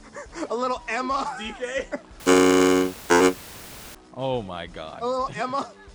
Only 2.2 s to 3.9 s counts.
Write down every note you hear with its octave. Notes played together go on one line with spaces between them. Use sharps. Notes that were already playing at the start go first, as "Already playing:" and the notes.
F#2
F2
F#2